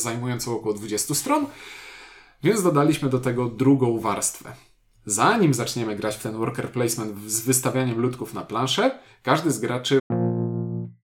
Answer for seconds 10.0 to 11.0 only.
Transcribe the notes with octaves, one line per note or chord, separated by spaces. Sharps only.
A#2 F3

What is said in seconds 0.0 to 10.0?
zajmującą około 20 stron, więc dodaliśmy do tego drugą warstwę. Zanim zaczniemy grać w ten worker placement z wystawianiem ludków na planszę, każdy z graczy